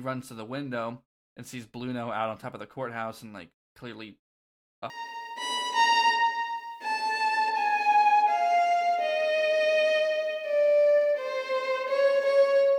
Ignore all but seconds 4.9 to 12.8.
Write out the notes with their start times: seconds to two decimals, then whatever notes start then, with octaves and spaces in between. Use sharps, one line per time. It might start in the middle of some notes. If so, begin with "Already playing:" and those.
Already playing: A#5
5.39 B5
5.75 A#5
6.83 A5
7.56 G#5
8.29 F5
9.01 D#5
10.46 D5
11.17 C5
11.89 C#5
12.26 C#5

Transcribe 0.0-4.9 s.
runs to the window and sees Blueno out on top of the courthouse, and like clearly a